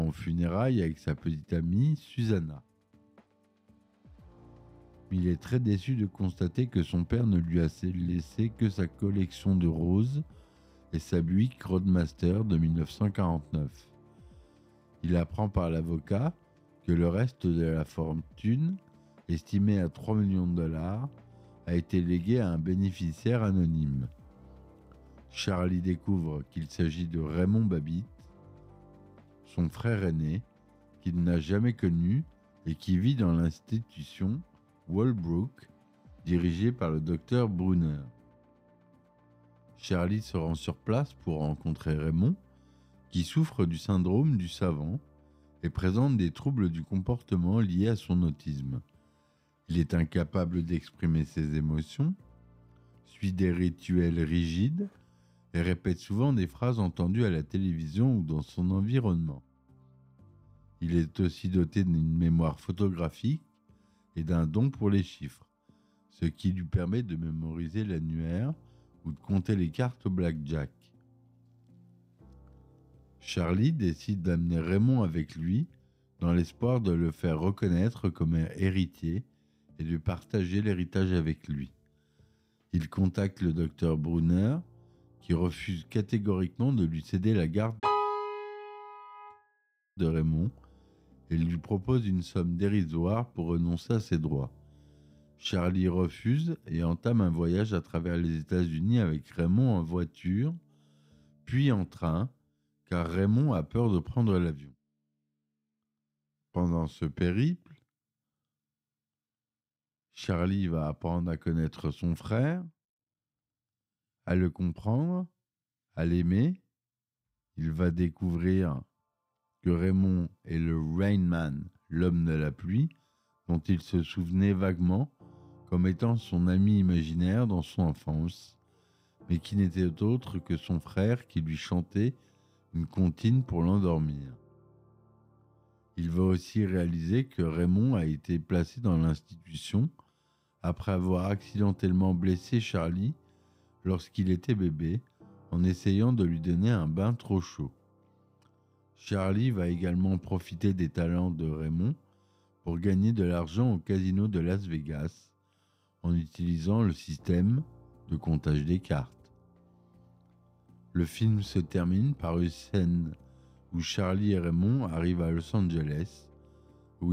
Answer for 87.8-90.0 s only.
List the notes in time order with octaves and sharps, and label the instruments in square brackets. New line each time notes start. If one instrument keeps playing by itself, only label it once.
[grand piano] G#4 G#5 B5 D#6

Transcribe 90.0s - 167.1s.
de Raymond et lui propose une somme dérisoire pour renoncer à ses droits. Charlie refuse et entame un voyage à travers les États-Unis avec Raymond en voiture, puis en train, car Raymond a peur de prendre l'avion. Pendant ce périple, Charlie va apprendre à connaître son frère, à le comprendre, à l'aimer. Il va découvrir que Raymond est le Rainman, l'homme de la pluie, dont il se souvenait vaguement comme étant son ami imaginaire dans son enfance, mais qui n'était autre que son frère qui lui chantait une comptine pour l'endormir. Il va aussi réaliser que Raymond a été placé dans l'institution après avoir accidentellement blessé Charlie lorsqu'il était bébé en essayant de lui donner un bain trop chaud. Charlie va également profiter des talents de Raymond pour gagner de l'argent au casino de Las Vegas en utilisant le système de comptage des cartes. Le film se termine par une scène où Charlie et Raymond arrivent à Los Angeles, où